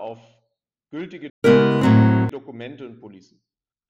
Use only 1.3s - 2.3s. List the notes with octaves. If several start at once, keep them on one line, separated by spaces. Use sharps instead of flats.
C#3 G#3 B3 E4 G4 A#4
A2 F#3 C4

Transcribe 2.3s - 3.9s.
Dokumente und Policen.